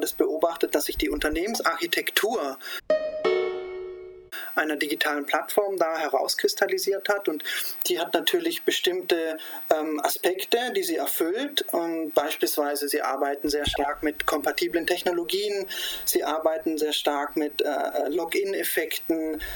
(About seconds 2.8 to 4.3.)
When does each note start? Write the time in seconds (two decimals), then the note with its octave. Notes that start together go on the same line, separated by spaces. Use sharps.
2.90 D#5
3.24 F#4 A4 A#4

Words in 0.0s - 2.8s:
das beobachtet, dass sich die Unternehmensarchitektur